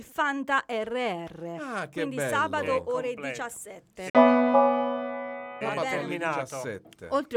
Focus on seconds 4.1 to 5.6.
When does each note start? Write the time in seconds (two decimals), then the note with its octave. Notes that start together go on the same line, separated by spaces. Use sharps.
4.15 B3 C#5 E5 G#5 B5 D6
4.54 C#5 E5 G#5 B5 D6